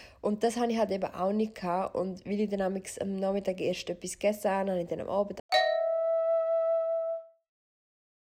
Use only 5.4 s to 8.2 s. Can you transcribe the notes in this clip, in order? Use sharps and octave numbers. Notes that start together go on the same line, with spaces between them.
D#5 E5 F#5